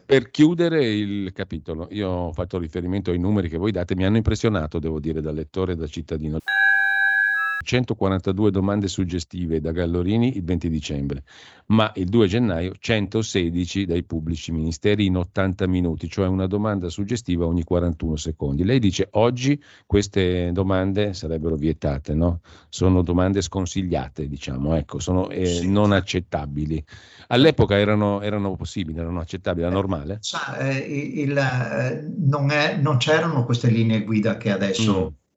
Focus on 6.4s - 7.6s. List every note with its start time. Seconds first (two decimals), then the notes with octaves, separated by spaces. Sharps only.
6.48 G5 G#6
7.36 E6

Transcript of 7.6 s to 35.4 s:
142 domande suggestive da Gallorini il 20 dicembre, ma il 2 gennaio 116 dai pubblici ministeri in 80 minuti, cioè una domanda suggestiva ogni 41 secondi. Lei dice oggi queste domande sarebbero vietate, no? Sono domande sconsigliate, diciamo, ecco, sono eh, sì. non accettabili. All'epoca erano, erano possibili, erano accettabili, era normale? sa, eh, il, eh, non, è, non, c'erano queste linee guida che adesso